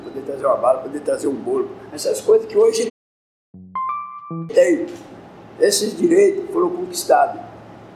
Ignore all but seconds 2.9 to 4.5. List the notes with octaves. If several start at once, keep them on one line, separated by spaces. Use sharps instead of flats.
F#2
C6
D6
E3